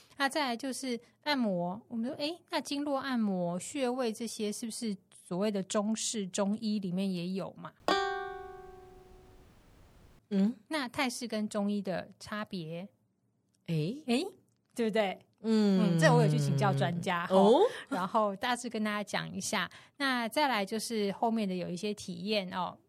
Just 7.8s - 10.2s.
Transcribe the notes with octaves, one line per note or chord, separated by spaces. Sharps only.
F#4 G4